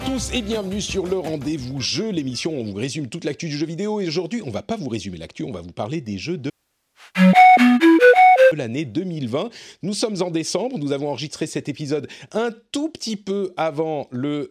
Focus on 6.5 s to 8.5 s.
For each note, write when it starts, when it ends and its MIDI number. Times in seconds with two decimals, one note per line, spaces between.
7.17 7.33 54
7.35 7.57 78
7.58 7.76 59
7.81 7.97 64
8.00 8.13 71
8.15 8.36 78
8.37 8.47 72